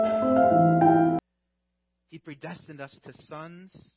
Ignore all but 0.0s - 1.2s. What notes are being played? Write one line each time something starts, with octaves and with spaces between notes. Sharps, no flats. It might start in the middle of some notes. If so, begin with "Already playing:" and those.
Already playing: A3 E5
C4
F5
E3
E4 G5